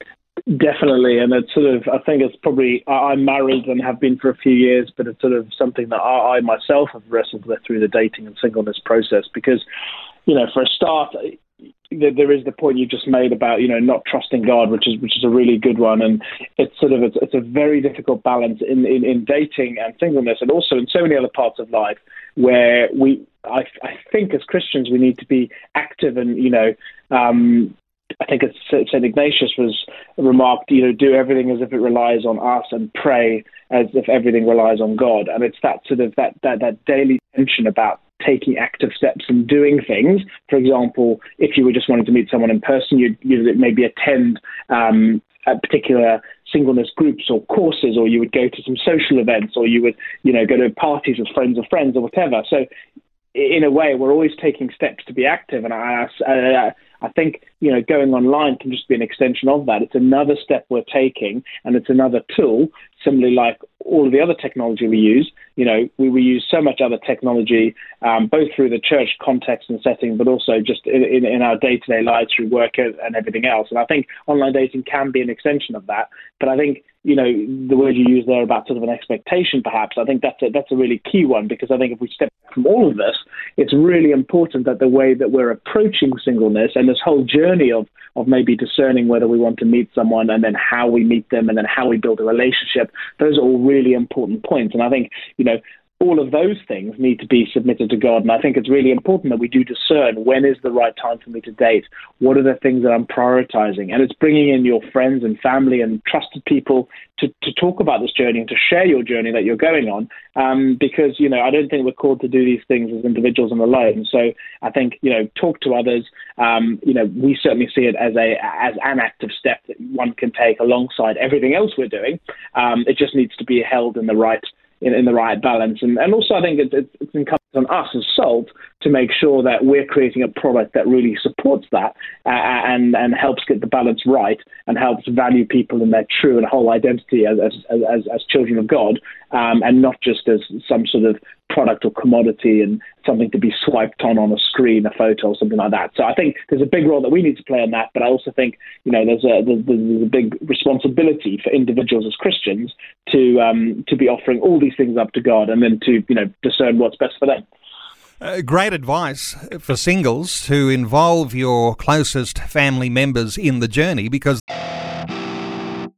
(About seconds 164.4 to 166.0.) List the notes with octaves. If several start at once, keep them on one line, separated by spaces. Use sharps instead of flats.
E2 D#3 B4 C5 E5 F5
F#3 A#3 E4 G4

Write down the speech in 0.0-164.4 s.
Definitely, and it's sort of I think it's probably I'm married and have been for a few years, but it's sort of something that I, I myself have wrestled with through the dating and singleness process because, you know, for a start, there is the point you just made about you know not trusting God, which is which is a really good one, and it's sort of it's, it's a very difficult balance in, in, in dating and singleness, and also in so many other parts of life where we I, I think as Christians we need to be active and you know um, I think St. Ignatius was remarked, you know, do everything as if it relies on us and pray as if everything relies on God. And it's that sort of that, that, that daily tension about taking active steps and doing things. For example, if you were just wanting to meet someone in person, you'd, you'd maybe attend um, particular singleness groups or courses, or you would go to some social events, or you would, you know, go to parties with friends of friends or whatever. So, in a way, we're always taking steps to be active, and I, I, I think you know going online can just be an extension of that. It's another step we're taking, and it's another tool. Similarly, like all of the other technology we use, you know, we, we use so much other technology, um, both through the church context and setting, but also just in, in, in our day-to-day lives through work and everything else. And I think online dating can be an extension of that. But I think you know, the word you use there about sort of an expectation, perhaps, I think that's a, that's a really key one because I think if we step from all of this, it's really important that the way that we're approaching singleness and this whole journey of, of maybe discerning whether we want to meet someone and then how we meet them and then how we build a relationship, those are all really important points. And I think, you know, all of those things need to be submitted to God. And I think it's really important that we do discern when is the right time for me to date. What are the things that I'm prioritizing? And it's bringing in your friends and family and trusted people to, to talk about this journey and to share your journey that you're going on. Um, because, you know, I don't think we're called to do these things as individuals and alone. So I think, you know, talk to others. Um, you know, we certainly see it as a as an active step that one can take alongside everything else we're doing. Um, it just needs to be held in the right in, in the right balance. And, and also, I think it, it, it's incumbent on us as Salt to make sure that we're creating a product that really supports that uh, and, and helps get the balance right and helps value people in their true and whole identity as, as, as, as children of God um, and not just as some sort of product or commodity and something to be swiped on on a screen, a photo or something like that. So I think there's a big role that we need to play in that, but I also think you know there's a there's, there's a big responsibility for individuals as Christians to um, to be offering all these things up to God and then to you know discern what's best for them. Uh, great advice for singles to involve your closest family members in the journey because